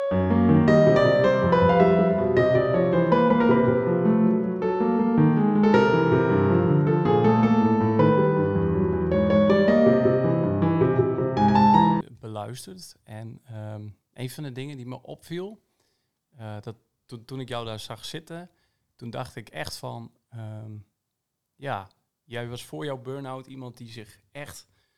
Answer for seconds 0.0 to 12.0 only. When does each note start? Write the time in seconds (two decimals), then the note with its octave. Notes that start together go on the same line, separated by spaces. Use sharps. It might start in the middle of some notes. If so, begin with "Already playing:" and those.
Already playing: C#5
0.11 F#2
0.30 A#3
0.49 D#3
0.68 G3 D#5
0.87 C3
0.96 D5
1.05 C3
1.24 G3 C5
1.43 F2
1.52 B4
1.61 F2
1.69 F5
1.80 G3 E5
1.99 G3
2.18 B2
2.37 C3 D#5
2.55 C3 D5
2.74 F3 C#5
2.93 E3 C5
3.11 A#3 B4
3.30 A#3 B4
3.40 A#4
3.49 C3 B4
3.68 C3
3.87 F3
4.05 A3
4.24 F#3
4.43 F#3
4.62 F#3 A4
4.80 A#3
4.99 A#3
5.18 D#3
5.37 G#3
5.55 G#3
5.63 A4
5.74 C3 A#4
5.93 E3
6.12 C3
6.30 G2
6.49 F3
6.68 D3
6.87 F3 A4
7.05 A#2 G#4
7.24 A3 A4
7.43 A#3 A4
7.61 A2
7.80 A2
7.99 D#3 B4
8.18 G3
8.36 G2
8.55 E2
8.74 F#3
8.93 E2
9.12 G#2 C#5
9.30 G#2 C#5
9.49 G3 D5
9.68 A#3 D#5
9.86 C3
10.05 C3
10.24 E3
10.43 G2
10.62 E3
10.81 C3
10.99 C3
11.18 C3
11.37 G#2 G#5
11.48 G#5
11.55 G#2 A5
11.74 E3 A#5